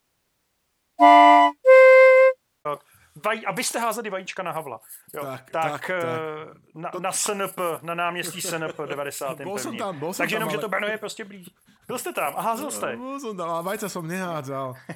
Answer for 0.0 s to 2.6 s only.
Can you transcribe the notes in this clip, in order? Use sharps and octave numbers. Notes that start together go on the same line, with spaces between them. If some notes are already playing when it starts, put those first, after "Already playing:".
D4 F5 B5
C5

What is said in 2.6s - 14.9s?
rok. Vaj, a vy jste házeli vajíčka na Havla. Jo, tak, tak, tak, tak. Na, na SNP, na náměstí SNP 90. Bol som tam, bol som Takže tam, jenom, ale- že to Brno je prostě blíž. Byl jste tam a házel jste. No, som dal, a vajca som nehádzal.